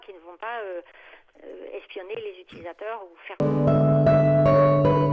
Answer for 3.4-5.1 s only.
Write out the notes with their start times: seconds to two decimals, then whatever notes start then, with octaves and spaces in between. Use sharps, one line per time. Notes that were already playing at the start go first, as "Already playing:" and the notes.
Already playing: D3 G#3 B3 D5
3.67 E5
4.06 E5
4.46 C#5
4.85 B4